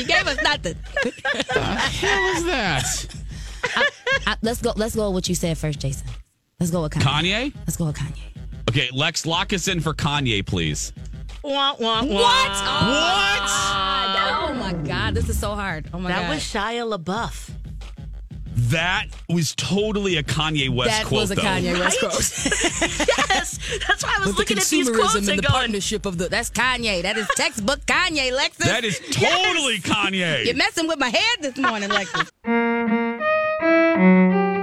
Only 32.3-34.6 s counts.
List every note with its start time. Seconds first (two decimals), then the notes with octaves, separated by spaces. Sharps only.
32.46 A#3
32.89 A#3
33.21 D#5
33.61 E4
33.98 F#3
34.30 G4